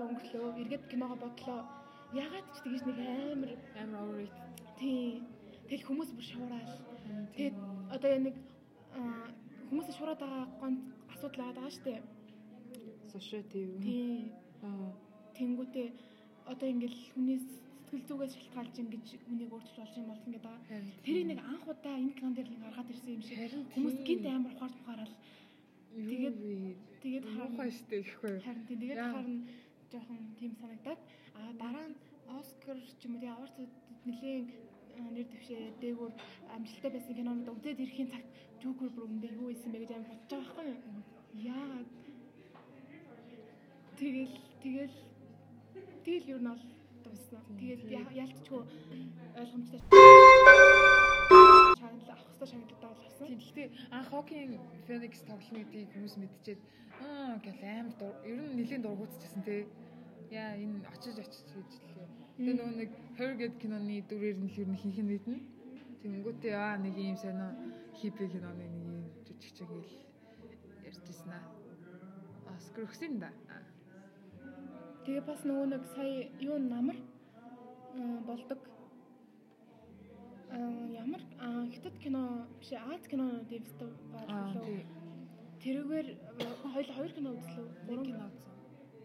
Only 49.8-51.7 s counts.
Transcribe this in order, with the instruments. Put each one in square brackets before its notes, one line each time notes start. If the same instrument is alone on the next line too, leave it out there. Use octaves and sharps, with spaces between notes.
[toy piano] G4 [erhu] C5
[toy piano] C#5 [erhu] D6
[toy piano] F#4 D#6 [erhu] E6